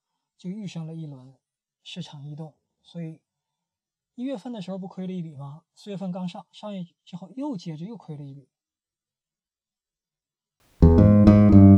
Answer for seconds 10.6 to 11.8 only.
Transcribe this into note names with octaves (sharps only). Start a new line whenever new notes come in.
E2
G#2
G#2
G2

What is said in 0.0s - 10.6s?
就遇上了一轮市场异动，所以。一月份的时候不亏了一笔吗？四月份刚上，上业之后又接着又亏了一笔，